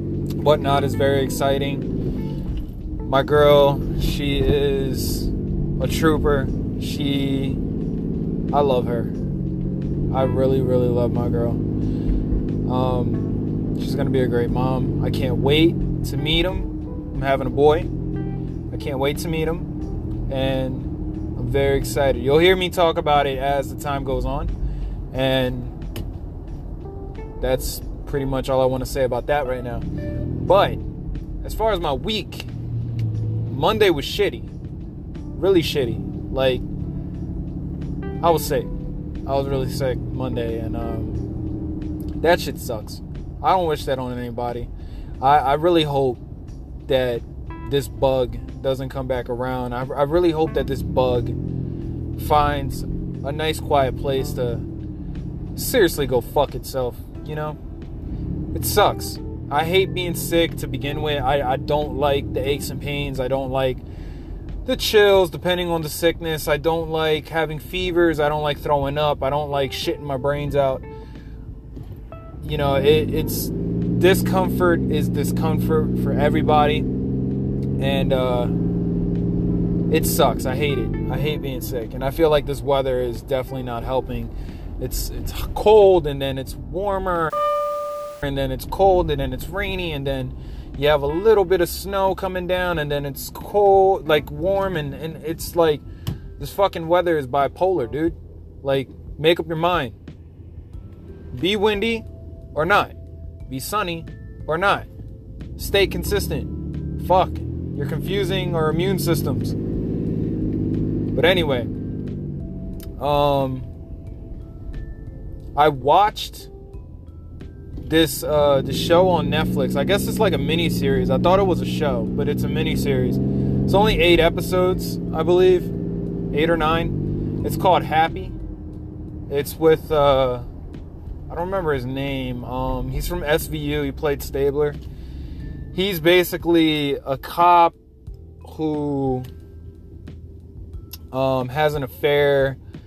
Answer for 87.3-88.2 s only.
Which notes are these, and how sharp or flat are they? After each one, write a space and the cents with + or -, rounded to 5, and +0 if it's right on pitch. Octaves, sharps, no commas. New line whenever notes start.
D5 -5 D6 +40